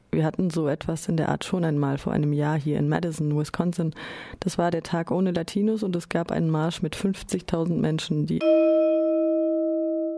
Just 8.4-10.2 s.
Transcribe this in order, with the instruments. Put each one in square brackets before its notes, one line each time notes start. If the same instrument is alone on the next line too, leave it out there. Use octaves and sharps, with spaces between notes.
[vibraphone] E4 D#5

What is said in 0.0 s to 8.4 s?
Wir hatten so etwas in der Art schon einmal vor einem Jahr hier in Madison, Wisconsin. Das war der Tag ohne Latinos und es gab einen Marsch mit 50.000 Menschen, die